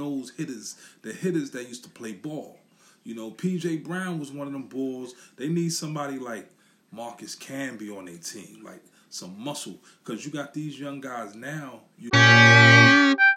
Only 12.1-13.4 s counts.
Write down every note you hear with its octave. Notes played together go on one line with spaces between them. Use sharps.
A#2 C#4 G4
G5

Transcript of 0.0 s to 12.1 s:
those hitters, the hitters that used to play ball. You know, PJ Brown was one of them bulls. They need somebody like Marcus Camby on their team, like some muscle. Because you got these young guys now, you